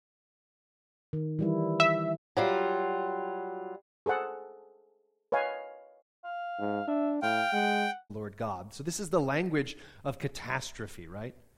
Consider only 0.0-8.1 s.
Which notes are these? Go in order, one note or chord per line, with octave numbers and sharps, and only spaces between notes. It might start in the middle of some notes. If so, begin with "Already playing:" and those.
D#3
E3 G3 E4
E5
F#3 G3 F4
G#4 A4 C5 F#5
B4 C#5 D#5 F5 G#5
F5
G#2
D4 E5
A2 F5 G5
G#3 F#5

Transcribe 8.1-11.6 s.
Lord God. So this is the language of catastrophe, right?